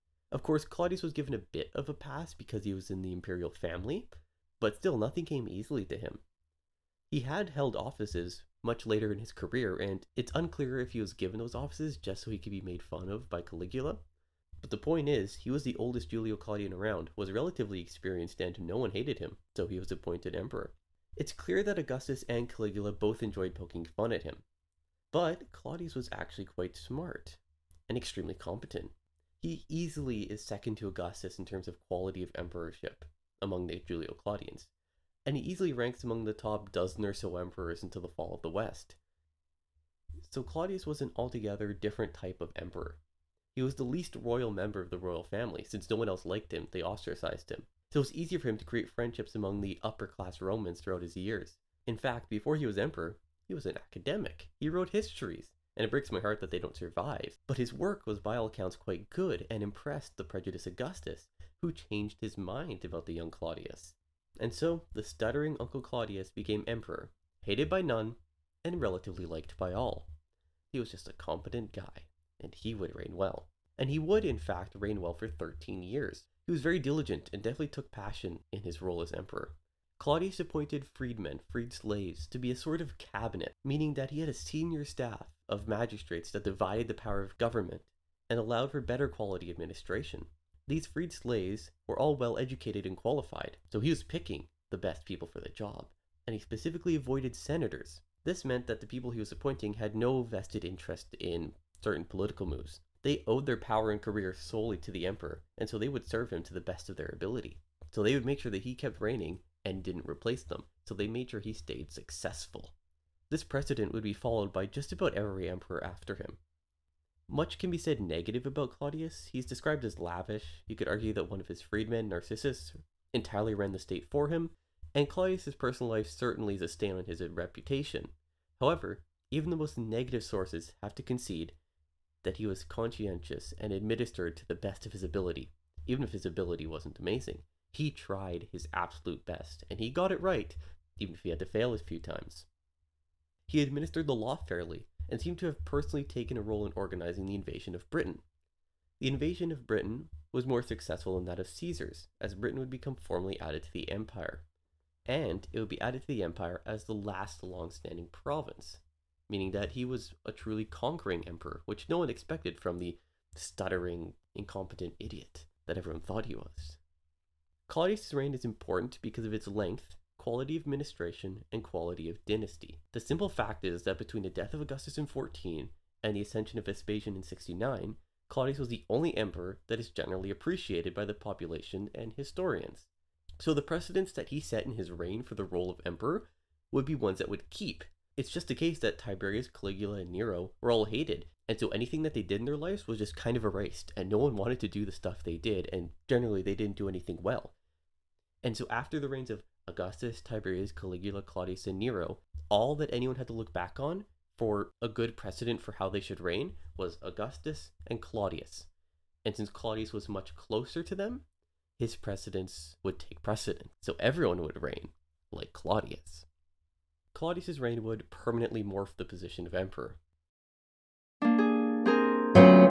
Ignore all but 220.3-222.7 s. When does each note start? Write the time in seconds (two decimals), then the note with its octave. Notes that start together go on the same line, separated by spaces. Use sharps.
221.22 A#3 D4
221.38 G#4
221.86 C4 G#4 A#4
222.35 D2 F#3 B3 C#4 F4 G6